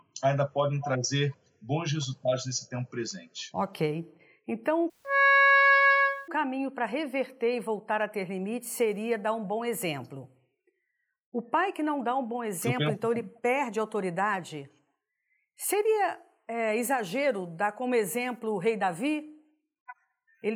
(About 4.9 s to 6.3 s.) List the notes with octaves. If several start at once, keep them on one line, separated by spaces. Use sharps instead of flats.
C#5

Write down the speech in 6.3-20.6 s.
caminho para reverter e voltar a ter limites seria dar um bom exemplo. O pai que não dá um bom exemplo, então ele perde autoridade. Seria é, exagero dar como exemplo o rei Davi? Ele